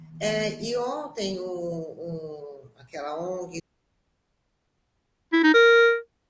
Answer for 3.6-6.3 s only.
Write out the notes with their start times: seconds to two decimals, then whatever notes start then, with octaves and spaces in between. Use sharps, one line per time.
5.33 E4
5.43 D#4
5.54 A#4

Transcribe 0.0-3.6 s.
É, e ontem o, o, aquela ONG